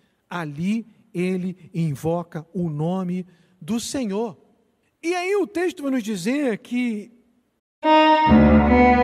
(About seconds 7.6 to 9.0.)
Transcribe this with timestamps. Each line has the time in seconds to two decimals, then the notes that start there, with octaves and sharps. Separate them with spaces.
7.84 D#4
8.26 D2
8.67 B3